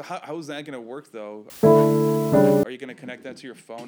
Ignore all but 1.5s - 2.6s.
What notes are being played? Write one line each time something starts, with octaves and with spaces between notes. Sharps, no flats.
D3 A3 E4
C#3 G3 D4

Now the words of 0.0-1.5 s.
how how is that gonna work though?